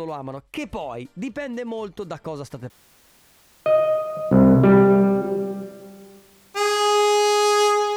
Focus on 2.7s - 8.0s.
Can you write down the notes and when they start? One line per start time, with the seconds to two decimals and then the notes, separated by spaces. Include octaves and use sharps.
3.66 D#5
4.31 C2
4.63 G3
6.56 G#4